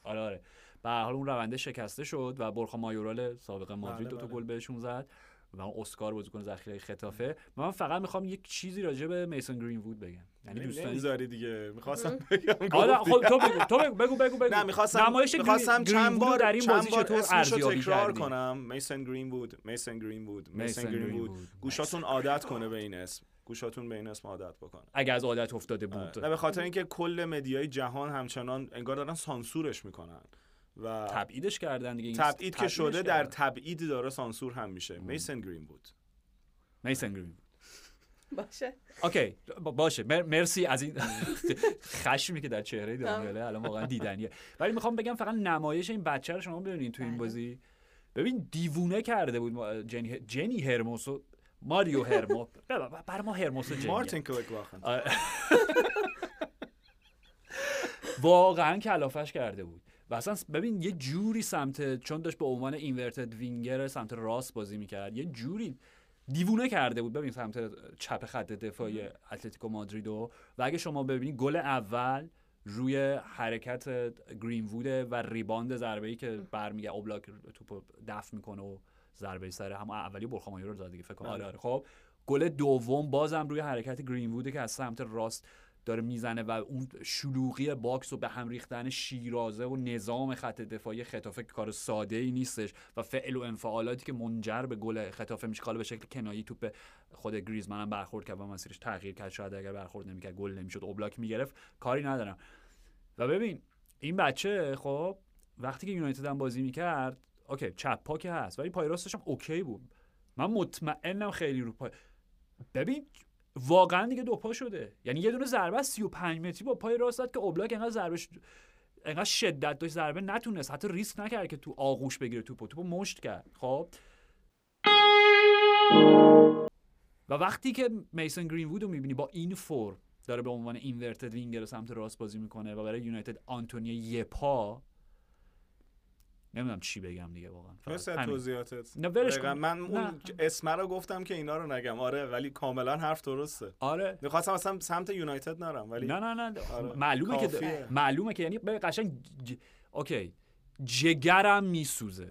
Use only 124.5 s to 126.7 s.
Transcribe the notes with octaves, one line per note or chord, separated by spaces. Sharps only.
G#4
A#2 D#3 G#3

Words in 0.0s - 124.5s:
آره آره به هر حال اون رونده شکسته شد و برخا مایورال سابق مادرید بله، دو تا بله. گل بهشون زد و اون اسکار بازیکن ذخیره خطافه من فقط می‌خوام یک چیزی راجع به میسون گرین وود بگم یعنی دوستان نمی‌ذاری دیگه می‌خواستم بگم آره گفتی. خب تو بگو تو بگو بگو بگو, بگو. نه می‌خواستم نمایش می‌خواستم چند وود بار در این بازی چطور ارزیابی تکرار کنم میسن گرین بود میسن گرین بود میسن میسن گرین بود. گوشاتون عادت کنه به این اسم گوشاتون به این اسم عادت بکنه. اگه از عادت افتاده نه بود به خاطر اینکه کل مدیای جهان همچنان انگار دارن سانسورش می‌کنن و تبعیدش کردن دیگه. این تبعید که شده در. تبعید داره سانسور هم میشه. میسن گرین بود. میسن گرین بود. باشه. اوکی با- باشه. مر- مرسی از این خشمی که در چهره دانیاله الان واقعا دیدنیه. ولی می‌خوام بگم فقط نمایش این بچه رو شما ببینید تو این بله. بازی. ببین دیوونه کرده بود جنی, جنی هرموسو ماریو هرمو بر ما هرموسو جنی مارتین آره. واقعا کلافش کرده بود. و اصلا ببین یه جوری سمت چون داشت به عنوان inverted winger سمت راست بازی می‌کرد یه جوری دیوونه کرده بود. ببین سمت چپ خط دفاعی اتلتیکو مادریدو و اگه شما ببینید گل اول روی حرکت گرین ووده و rebound ضربه ای که برمیگه اوبلاک توپو دفع می‌کنه و ضربه سر هم اولی بورخا مایورال زد دیگه فکر کنم. آره آره. خب گل دوم بازم روی حرکت گرین ووده که از سمت راست داره می‌زنه و اون شلوغی box و به هم ریختن شیرازه و نظام خط دفاعی ختافه که کار ساده ای نیستش و فعل و انفعالاتی که منجر به گل ختافه میشه حالا به شکل کنایی توپ خود گریزمن هم برخورد کرد و مسیرش تغییر کرد شاید اگر برخورد نمی‌کرد گل نمی‌شد اوبلاک می‌گرفت. کاری ندارم. و ببین این بچه خب وقتی که یونایتد هم بازی می‌کرد OK چپ پا که هست ولی پای راستش هم OK بود. من مطمئنم خیلی رو پای ببین واقعا دیگه دو پا شده. یعنی یه دونه ضربه از 35 متری با پای راست داد که اوبلاک انقدر ضربه. انقدر شدت داشت ضربه نتونست حتی ریسک نکرد که تو آغوش بگیره توپو. توپو مشت کرد خب؟